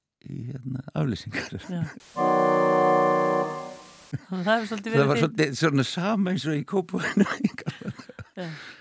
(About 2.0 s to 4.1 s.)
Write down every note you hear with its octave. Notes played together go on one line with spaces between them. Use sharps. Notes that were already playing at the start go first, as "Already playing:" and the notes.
D#3 F#3 B3 D5 C6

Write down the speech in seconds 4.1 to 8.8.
að það hefur svolítið það verið var þitt- svolítið svona sama eins og í kópúinu Já.